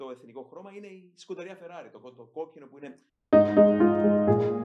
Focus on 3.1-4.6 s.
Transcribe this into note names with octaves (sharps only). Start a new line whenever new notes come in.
G#2 D#4
G#3 D#4
G#2 F4
G#3
A#2 G#4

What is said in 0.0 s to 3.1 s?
το εθνικό χρώμα είναι η σκουτερία Ferrari, το, το κόκκινο που είναι